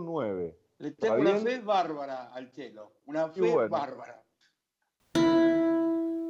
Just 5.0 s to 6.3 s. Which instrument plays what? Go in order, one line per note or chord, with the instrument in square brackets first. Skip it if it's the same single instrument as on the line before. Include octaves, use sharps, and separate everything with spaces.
[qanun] E4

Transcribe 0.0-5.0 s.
9. Le tengo ¿Está una bien? fe bárbara al Chelo. Una fe bueno. bárbara.